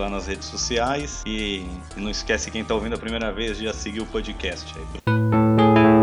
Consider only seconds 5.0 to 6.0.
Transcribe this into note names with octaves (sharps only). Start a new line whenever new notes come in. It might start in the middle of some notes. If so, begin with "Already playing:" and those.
A2 B4
A2 A4
A2 G#4
E4
A2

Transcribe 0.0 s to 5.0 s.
lá nas redes sociais e não esquece quem tá ouvindo a primeira vez de já seguir o podcast aí, por